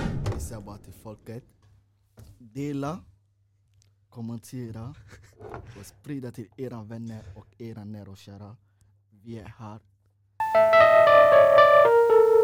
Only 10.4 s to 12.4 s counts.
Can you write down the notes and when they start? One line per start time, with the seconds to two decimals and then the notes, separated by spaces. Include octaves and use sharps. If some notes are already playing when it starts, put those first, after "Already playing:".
Already playing: A5
10.55 E5
10.73 E5
10.80 D#5
11.07 D5
11.32 C#5
11.58 D5
11.85 A#4
12.10 A4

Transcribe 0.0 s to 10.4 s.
Jag säger bara till folket. Dela, kommentera och sprida till era vänner och era nära och kära. Vi är här.